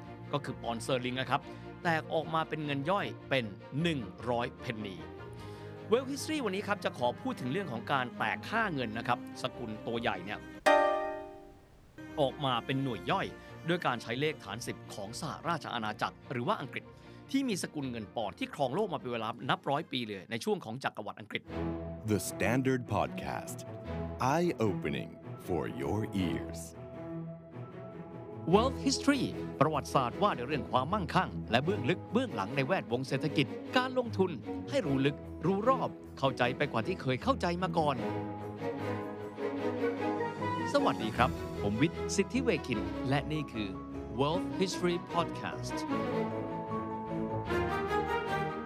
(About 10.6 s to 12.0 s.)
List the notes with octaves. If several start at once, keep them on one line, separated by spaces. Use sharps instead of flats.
D4 F4 G4 D#5